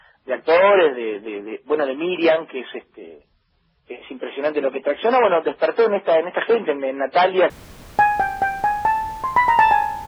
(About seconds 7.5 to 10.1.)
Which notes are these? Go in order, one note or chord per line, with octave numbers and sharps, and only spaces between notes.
G#5
G5
G5
G#5
A5
C6
B5
A#5
A5
G#5